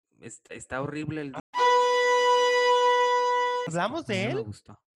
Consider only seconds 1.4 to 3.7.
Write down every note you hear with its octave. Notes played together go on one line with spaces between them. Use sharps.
B4 B5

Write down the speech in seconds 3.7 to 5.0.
¿Hablamos de no él? me gustó.